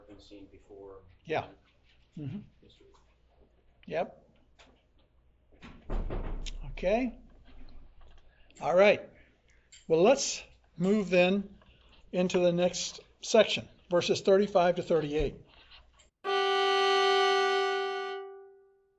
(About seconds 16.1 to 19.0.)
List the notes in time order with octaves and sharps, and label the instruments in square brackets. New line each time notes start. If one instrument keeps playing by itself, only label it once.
[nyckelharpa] G4 F#5